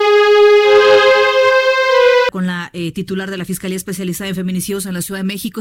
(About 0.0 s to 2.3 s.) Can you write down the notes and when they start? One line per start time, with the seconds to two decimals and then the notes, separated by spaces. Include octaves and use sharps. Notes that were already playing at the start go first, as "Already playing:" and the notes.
Already playing: G#4
0.62 C5
1.87 B4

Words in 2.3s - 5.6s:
con la eh, titular de la Fiscalía Especializada en Feminicidios en la Ciudad de México.